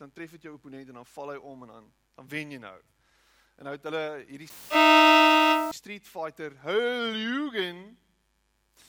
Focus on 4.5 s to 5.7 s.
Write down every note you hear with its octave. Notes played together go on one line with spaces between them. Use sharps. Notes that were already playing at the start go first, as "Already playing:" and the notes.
D#4 E5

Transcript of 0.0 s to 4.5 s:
dan tref dit jou opponent en dan val hy om en dan dan wen jy nou. En nou het hulle hierdie